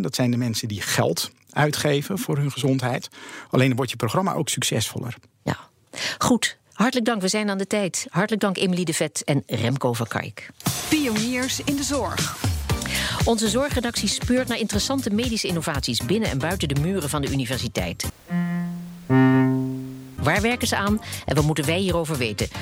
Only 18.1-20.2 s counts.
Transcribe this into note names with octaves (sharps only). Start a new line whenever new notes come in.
F3
C3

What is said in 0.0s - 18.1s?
Dat zijn de mensen die geld uitgeven voor hun gezondheid. Alleen dan wordt je programma ook succesvoller. Ja, goed. Hartelijk dank, we zijn aan de tijd. Hartelijk dank Emily de Vet en Remco van Kijk. Pioniers in de zorg. Onze zorgredactie speurt naar interessante medische innovaties binnen en buiten de muren van de universiteit.